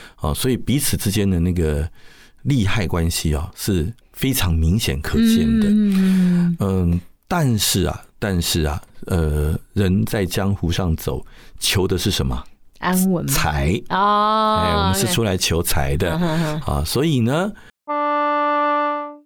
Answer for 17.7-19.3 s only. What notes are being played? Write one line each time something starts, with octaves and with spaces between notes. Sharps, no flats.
D4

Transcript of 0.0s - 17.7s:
啊，所以彼此之间的那个利害关系啊是非常明显可见的，嗯。嗯，但是啊，但是啊，呃，人在江湖上走，求的是什么？安稳财哦，哎，我们是出来求财的啊，所以呢，